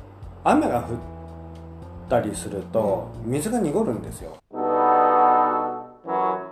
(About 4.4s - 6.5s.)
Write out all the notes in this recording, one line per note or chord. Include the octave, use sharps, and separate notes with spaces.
G2 B2 B3 D#4 F#4 A4
A1 F#2 E3 F#3 C#4 B4